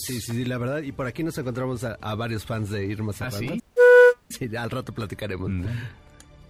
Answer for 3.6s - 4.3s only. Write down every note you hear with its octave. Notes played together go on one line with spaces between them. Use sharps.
B4